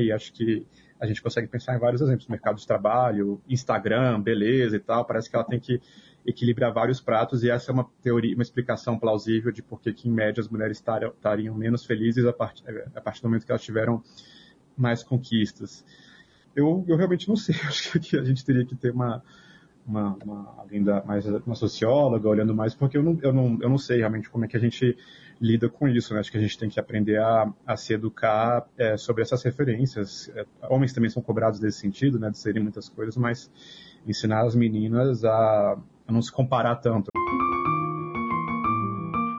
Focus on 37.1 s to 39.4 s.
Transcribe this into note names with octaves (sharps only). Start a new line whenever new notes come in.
F4 C6
C#6
C4
D6
F4 C#6
D#3 D6
F4
F4
A#3 C#6
E3 C6
A#3 C#6
A2 D6
G3
E3
A#3 D6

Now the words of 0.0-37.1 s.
E acho que a gente consegue pensar em vários exemplos, mercado de trabalho, Instagram, beleza e tal, parece que ela tem que equilibrar vários pratos e essa é uma teoria, uma explicação plausível de por que em média as mulheres estariam menos felizes a partir, a partir do momento que elas tiveram mais conquistas eu, eu realmente não sei. Acho que a gente teria que ter uma, uma, uma da, mais uma socióloga olhando mais, porque eu não, eu, não, eu não sei realmente como é que a gente lida com isso. Né? Acho que a gente tem que aprender a, a se educar é, sobre essas referências. É, homens também são cobrados nesse sentido, né, de serem muitas coisas, mas ensinar as meninas a, a não se comparar tanto.